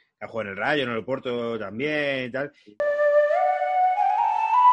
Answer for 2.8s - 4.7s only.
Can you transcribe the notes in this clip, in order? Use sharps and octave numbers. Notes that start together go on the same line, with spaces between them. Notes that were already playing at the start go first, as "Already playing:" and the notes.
Already playing: D5
F#5
G#5
G5
G#5
A#5
A5
B5